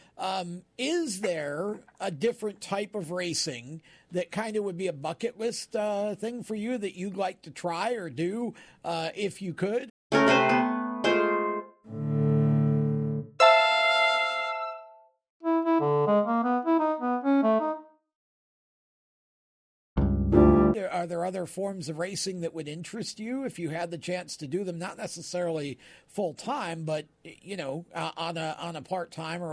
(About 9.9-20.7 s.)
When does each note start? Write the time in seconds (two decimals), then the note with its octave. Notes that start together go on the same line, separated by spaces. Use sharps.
10.12 A3 C#4 A#4
10.27 C3 A3 B4 C5
10.49 B3
11.04 G#3 A3 F4 C5
11.88 A2 D3
13.40 C5 E5 F5 A5 E6
15.43 E4
15.65 E4
15.80 D3
16.07 G#3
16.25 A#3
16.44 B3
16.65 E4
16.80 D#4
17.00 B3
17.24 C#4
17.43 A3
17.60 D#4
19.97 C#2 G2
20.32 D2 G3 D4 E4 F4